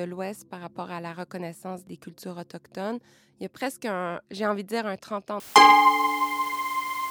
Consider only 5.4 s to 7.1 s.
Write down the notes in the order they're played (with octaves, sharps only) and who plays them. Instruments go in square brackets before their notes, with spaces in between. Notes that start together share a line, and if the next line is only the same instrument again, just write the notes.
[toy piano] D4 A4 G#5 [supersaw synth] C6